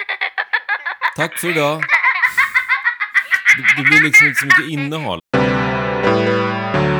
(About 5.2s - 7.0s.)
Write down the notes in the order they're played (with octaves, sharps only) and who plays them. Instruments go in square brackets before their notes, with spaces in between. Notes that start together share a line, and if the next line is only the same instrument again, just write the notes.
[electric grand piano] D2 C3 G3 B4
A2 G3 B4
B4
D2 D3 F#3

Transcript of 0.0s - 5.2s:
Tack för idag. Det, det blir liksom inte så mycket innehåll.